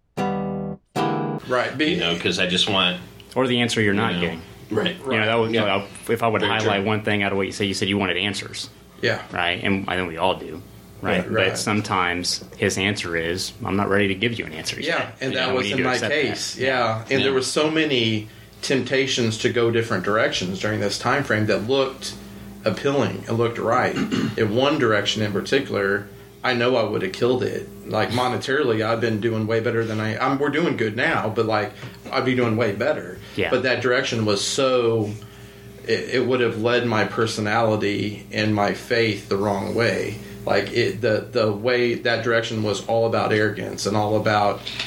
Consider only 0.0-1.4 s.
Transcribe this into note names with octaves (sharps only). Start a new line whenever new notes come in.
D#2 G3 B3
D3 E3 G#3 A#3 E4 G4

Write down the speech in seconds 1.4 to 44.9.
Right. Be, You know, because I just want. Or the answer you're not know, getting. Right. You know, that was, Yeah. if I would Very highlight true. one thing out of what you said, you said you wanted answers, yeah. right? And I think we all do, right? Right, right. But sometimes his answer is, "I'm not ready to give you an answer." Yeah, and You that know, was in my case. that. Yeah, and Yeah. there were so many temptations to go different directions during this time frame that looked appealing and looked right. in one direction in particular, I know I would have killed it. Like monetarily, I've been doing way better than I. I'm, we're doing good now, but like I'd be doing way better. Yeah. But that direction was so. It, it would have led my personality and my faith the wrong way. Like it, the the way that direction was all about arrogance and all about